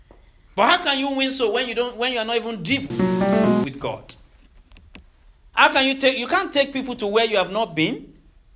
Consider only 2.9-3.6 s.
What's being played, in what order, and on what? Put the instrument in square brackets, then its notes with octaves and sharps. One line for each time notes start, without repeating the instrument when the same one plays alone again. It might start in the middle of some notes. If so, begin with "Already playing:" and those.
Already playing: [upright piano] C2 A#2 F3
[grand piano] F#3
G3
A3
[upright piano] B2 F#3 [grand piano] G#3